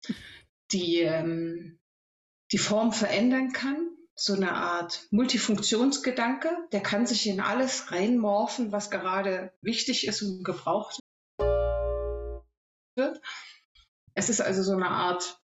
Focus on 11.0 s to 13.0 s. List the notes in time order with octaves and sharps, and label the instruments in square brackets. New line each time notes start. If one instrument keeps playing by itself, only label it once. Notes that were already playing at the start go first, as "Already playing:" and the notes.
[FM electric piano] A#1 G#4 [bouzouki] F4 D5